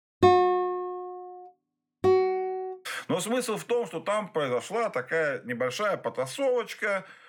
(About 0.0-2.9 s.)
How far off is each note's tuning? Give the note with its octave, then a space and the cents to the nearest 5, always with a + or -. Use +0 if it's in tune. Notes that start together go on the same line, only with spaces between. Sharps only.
F#4 -40
F#4 +20